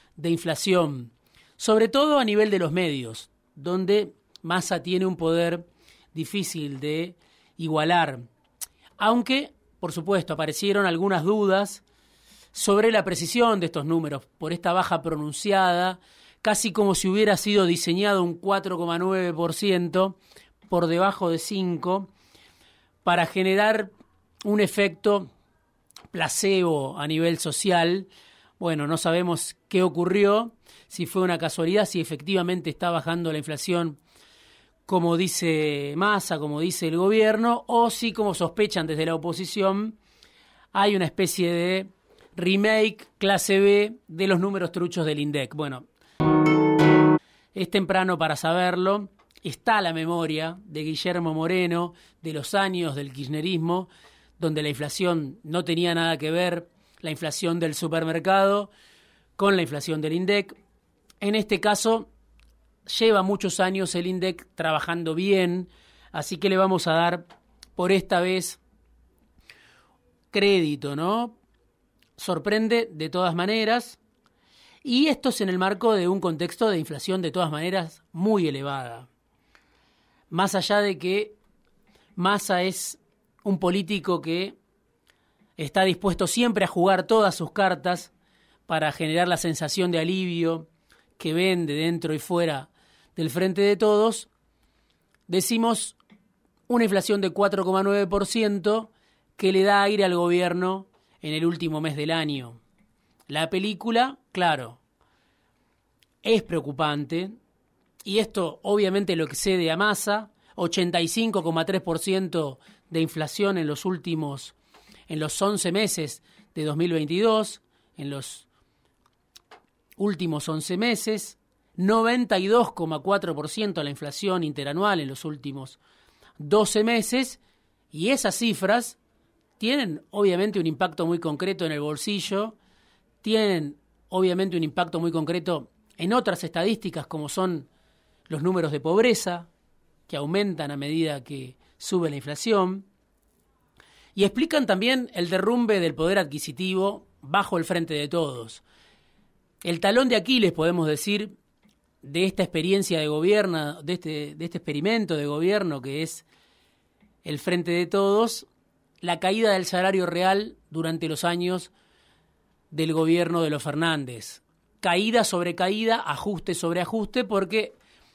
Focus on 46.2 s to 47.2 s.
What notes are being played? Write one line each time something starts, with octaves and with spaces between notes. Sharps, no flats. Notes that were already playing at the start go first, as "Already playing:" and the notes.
Already playing: D#3 F#3 B3
A4
D#3 F#3 A3 B4